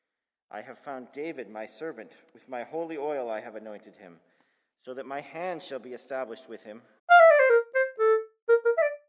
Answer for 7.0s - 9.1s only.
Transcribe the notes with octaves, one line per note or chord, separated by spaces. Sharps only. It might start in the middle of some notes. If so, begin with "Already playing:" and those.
F5
E5
D5
C5
A#4
C5
A4
A#4
A#4
E5
D5